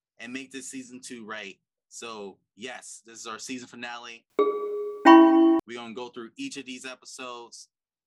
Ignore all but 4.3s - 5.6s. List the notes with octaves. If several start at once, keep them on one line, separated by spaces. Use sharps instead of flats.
G#4
C#4 E4 E5 G5 B5 C#6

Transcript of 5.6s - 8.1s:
We're gonna go through each of these episodes